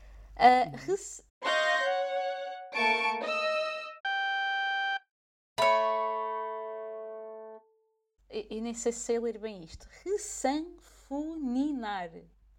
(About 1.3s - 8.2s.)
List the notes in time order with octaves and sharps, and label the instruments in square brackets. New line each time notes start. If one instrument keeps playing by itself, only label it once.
[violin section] D#5 F5 C6 C#6 G6 A#6
C#5 F#5
A3 A#3 A5 C#6 D7
D#5 E6
[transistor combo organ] G5
[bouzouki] A3 [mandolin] C#5 B5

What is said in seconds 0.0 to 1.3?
Ah, res-